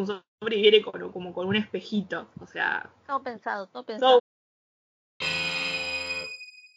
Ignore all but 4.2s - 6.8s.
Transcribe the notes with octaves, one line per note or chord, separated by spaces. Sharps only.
A4 C5 D#7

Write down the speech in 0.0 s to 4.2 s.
un sobre y viene con, como con un espejito. O sea, todo pensado, todo pensado.